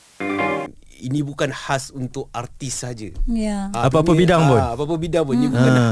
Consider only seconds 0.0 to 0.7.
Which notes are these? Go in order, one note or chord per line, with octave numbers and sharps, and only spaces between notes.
G2 F4
G4
D#3 G3 C#4 F4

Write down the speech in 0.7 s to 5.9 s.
ini bukan khas untuk artis saja Ya. Ah, Apa-apa bidang pun. ah, Apa-apa bidang pun Ini bukan Ah.